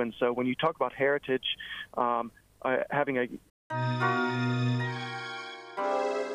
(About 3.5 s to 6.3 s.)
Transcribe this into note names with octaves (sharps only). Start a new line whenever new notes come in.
B2 D#4 D#6 A6
F4 F#4 A#4
G5 A#5 C#6 G#6
G3 C4 D4 G#4 C5 E5